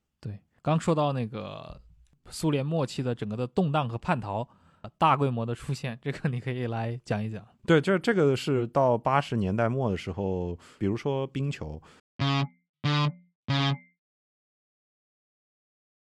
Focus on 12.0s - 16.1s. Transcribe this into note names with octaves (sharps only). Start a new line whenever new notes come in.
C#3
D3
C#3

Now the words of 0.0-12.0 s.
对，刚说到那个苏联末期的整个的动荡和叛逃。大规模的出现，这个你可以来讲一讲。对，就是这个是到八十年代末的时候，比如说冰球。